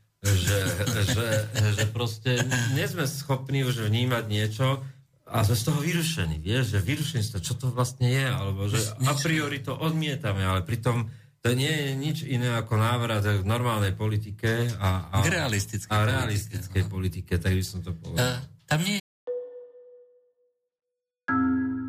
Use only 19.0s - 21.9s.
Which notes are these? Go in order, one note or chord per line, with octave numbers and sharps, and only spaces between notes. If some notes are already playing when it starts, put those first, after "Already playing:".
B4
F2 A2 C4 E6 F6 G#6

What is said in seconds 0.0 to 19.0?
že, že, že proste nie sme schopní už vnímať niečo a sme z toho vyrušení, vieš, že vyrušení z toho, čo to vlastne je, alebo že a priori to odmietame, ale pritom to nie je nič iné ako návrat k normálnej politike a, a, k realistickej, a realistickej politike, tak by som to povedal. Uh, tam nie